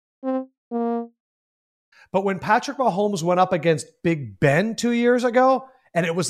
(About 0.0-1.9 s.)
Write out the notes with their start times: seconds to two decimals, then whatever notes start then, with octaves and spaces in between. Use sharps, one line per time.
0.24 C4
0.72 A#3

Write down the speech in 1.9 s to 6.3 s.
But when Patrick Mahomes went up against Big Ben two years ago, and it was